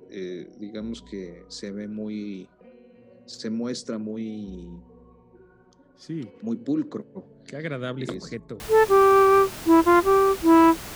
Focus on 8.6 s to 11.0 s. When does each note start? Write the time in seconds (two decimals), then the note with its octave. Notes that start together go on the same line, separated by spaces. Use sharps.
8.70 A4
8.89 G4
9.66 E4
9.86 F4
10.05 G4
10.43 E4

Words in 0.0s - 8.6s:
eh, digamos que se ve muy, se muestra muy, Sí, muy pulcro. Qué agradable Este, sujeto,